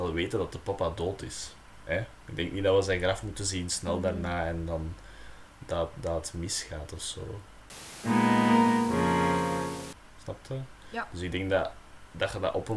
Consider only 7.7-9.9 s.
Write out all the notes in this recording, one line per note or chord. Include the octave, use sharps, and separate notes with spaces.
A#2 G#3 B3 D#4
A#3 A#4
F2 C#3 F3 A#3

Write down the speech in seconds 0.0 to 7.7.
wel weten dat de papa dood is. Hè? Ik denk niet dat we zijn graf moeten zien snel Mhm. daarna en dan dat, dat het misgaat of zo.